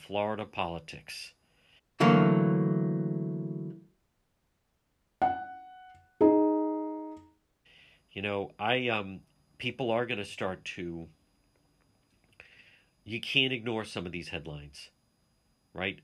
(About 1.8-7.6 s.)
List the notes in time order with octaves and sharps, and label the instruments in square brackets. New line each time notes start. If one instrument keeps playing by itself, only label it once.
[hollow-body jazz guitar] D3 E3 F#3 A3 A#3
[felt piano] F#5
D#4 G#4